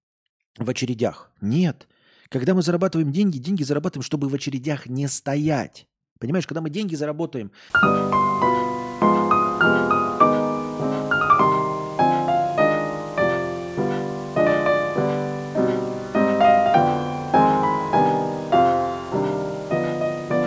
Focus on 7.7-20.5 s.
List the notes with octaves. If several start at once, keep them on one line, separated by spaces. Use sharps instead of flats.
F6
G2 D3 G3 B3 D#4 D#6
C6
B2 B3 F4 B5
G#2 F3 G#3 B3 C6
D#6
F2 C3 F3 G#3 B3 F6
D#6
D#3 G#3 B3 D#4 D6
D3 G#3 C4 D#4
F6
D#6
D6
C3 D#3 G3 C6
D3 F3 C4 D#4 G#5
F5
D#3 G#3 D4 F4 D#5
F2 C3 F3 D5
D3 G3 B3 F4
D3 F3 G#3 D4 F4 D#5
D5
D5
D3 G3 B3
B2 G3 C4 D#4
G#2 G3 C4 D#4 D#5
F5
D#5
F5
F2 D3 F3 B3 G5
F2 D#3 G#3 C4 G#5
B5
C3 D#3 G3 B3 D4 G#5
F2 C3 F3 C4 F5
C3 D#3 G3 D4
D3 F3 B3 D#4 D#5
D#5
D3 F3 B3 D5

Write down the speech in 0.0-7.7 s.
в очередях? Нет. Когда мы зарабатываем деньги, деньги зарабатываем, чтобы в очередях не стоять. Понимаешь, когда мы деньги заработаем,